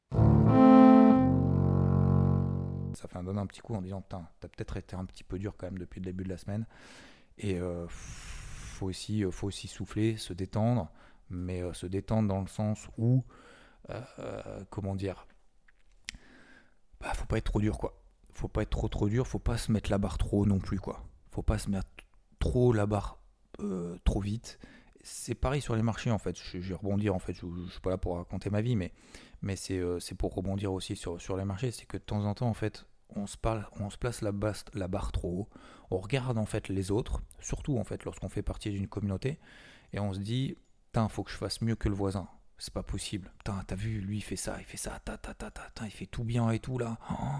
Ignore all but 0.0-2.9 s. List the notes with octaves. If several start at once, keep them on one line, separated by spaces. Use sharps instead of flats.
A1 D2
A3 C4
F#1